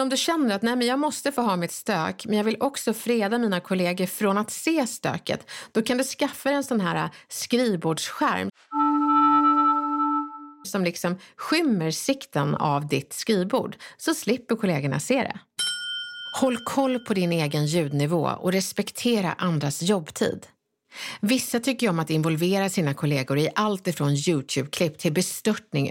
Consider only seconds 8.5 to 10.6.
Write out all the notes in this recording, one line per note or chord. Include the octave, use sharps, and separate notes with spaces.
D4 A5 E6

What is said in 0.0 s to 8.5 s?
om du känner att nej, men jag måste få ha mitt stök, men jag vill också freda mina kollegor från att se stöket, då kan du skaffa en sån här äh, skrivbordsskärm